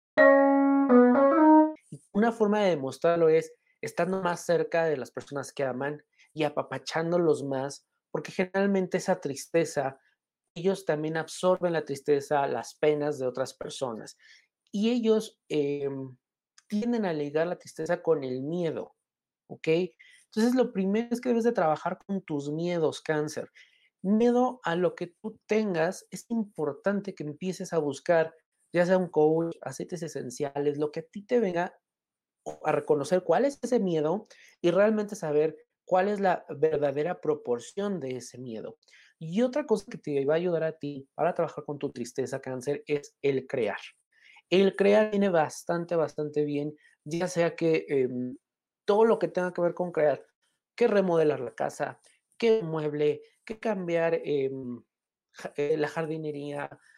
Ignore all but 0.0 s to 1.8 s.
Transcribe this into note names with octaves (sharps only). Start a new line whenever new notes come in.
C#4 D#5
B3
C#4
E4
D#4